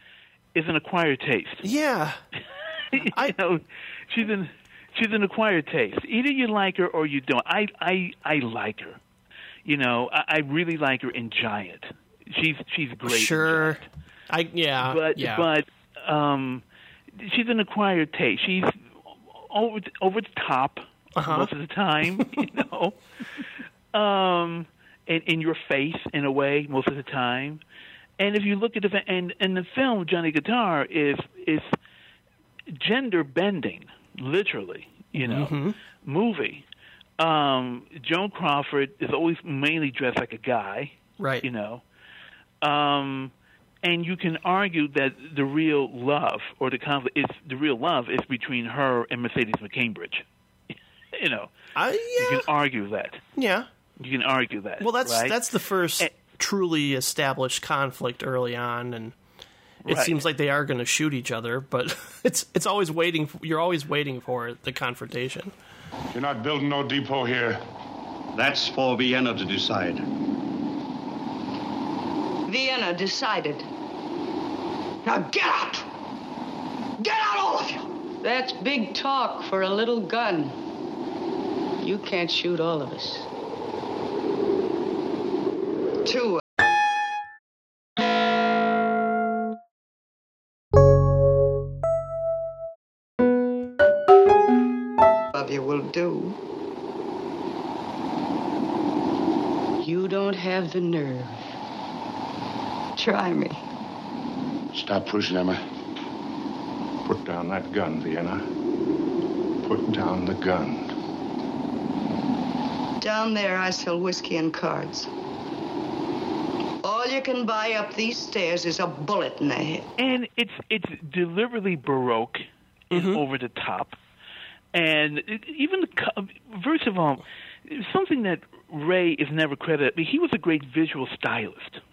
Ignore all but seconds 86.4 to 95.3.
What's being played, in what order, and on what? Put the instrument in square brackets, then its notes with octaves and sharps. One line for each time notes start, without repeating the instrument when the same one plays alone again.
[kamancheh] G#5 [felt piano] A6
[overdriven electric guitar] A3 B4 [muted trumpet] F5
[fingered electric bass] F#1 C#3 [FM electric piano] G#4 C#5
[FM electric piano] E5
[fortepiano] B3
[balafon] D5 [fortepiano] F#6
[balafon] G4 F#5
[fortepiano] G#4 G#5
[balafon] B3
[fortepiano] E5 A5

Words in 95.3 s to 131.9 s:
of you will do. You don't have the nerve. Try me. Stop pushing, Emma. Put down that gun, Vienna. Put down the gun. Down there, I sell whiskey and cards. All you can buy up these stairs is a bullet in the head. and it's it's deliberately baroque and mm-hmm. over the top, and it, even the first of all, something that Ray is never credited. I mean, he was a great visual stylist